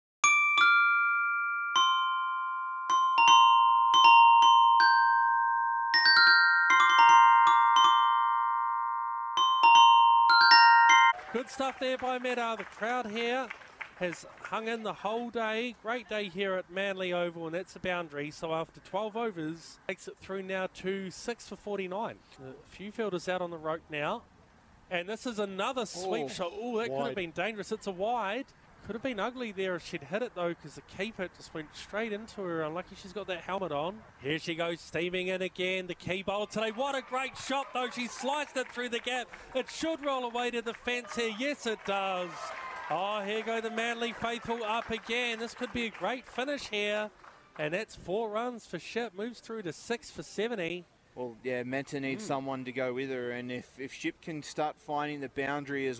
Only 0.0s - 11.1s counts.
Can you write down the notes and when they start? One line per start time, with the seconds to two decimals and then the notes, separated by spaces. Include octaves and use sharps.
0.24 D6 D7
0.58 D6
0.61 F6
1.76 C6
2.90 C6
3.18 A#5
3.28 C6
3.94 C6
4.04 A#5
4.42 C6
4.80 G6
5.94 A#6
6.06 G6
6.17 F6
6.27 G6
6.70 C6 C7
6.80 D6
6.90 C6
6.99 A#5
7.09 C6
7.47 D6
7.76 C6
7.84 D6
9.37 C6
9.63 A#5
9.75 C6
10.30 F6
10.41 G6
10.51 A#5 A#6
10.89 C6 C7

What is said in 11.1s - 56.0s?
Good stuff there by Mehta. The crowd here has hung in the whole day. Great day here at Manly Oval, and that's a boundary. So after 12 overs, takes it through now to six for 49. A few fielders out on the rope now. And this is another sweep Oh, shot. Oh, that could have been dangerous. It's a wide. Could have been ugly there if she'd hit it though, because the keeper just went straight into her. Unlucky she's got that helmet on. Here she goes, steaming in again. The key bowler today. What a great shot though. She sliced it through the gap. It should roll away to the fence here. Yes, it does. Oh, here go the Manly faithful up again. This could be a great finish here. And that's four runs for Ship. Moves through to six for 70. Well, yeah, Mehta needs hmm. someone to go with her, and if, if Ship can start finding the boundary as